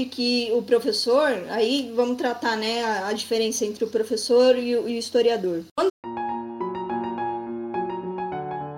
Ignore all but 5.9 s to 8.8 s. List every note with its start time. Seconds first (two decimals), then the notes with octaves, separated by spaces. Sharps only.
6.04 A#2 A#5
6.17 G#5
6.29 A#2 A#5
6.60 F#3 B5
6.75 A#5
6.89 A#2 G#5
7.04 A#5
7.18 A#2 G#5
7.47 A#2
7.74 F#3 G#5
7.90 A#5
8.03 F#3
8.18 G#5
8.32 D3 F#5
8.51 G#5
8.60 D3